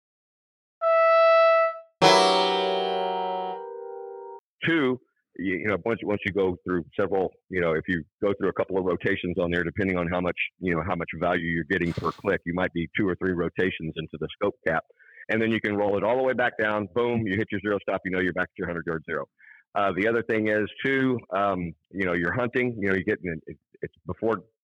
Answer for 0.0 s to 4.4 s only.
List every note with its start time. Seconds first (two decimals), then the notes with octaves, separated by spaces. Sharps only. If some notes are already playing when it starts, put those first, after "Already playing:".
0.84 E5
2.02 F#3 E4 G4 A#4 B4